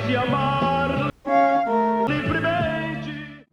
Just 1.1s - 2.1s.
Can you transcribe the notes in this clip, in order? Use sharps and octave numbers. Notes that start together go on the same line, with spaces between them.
C#4 F5
A3 A#4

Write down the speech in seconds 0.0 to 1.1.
se amar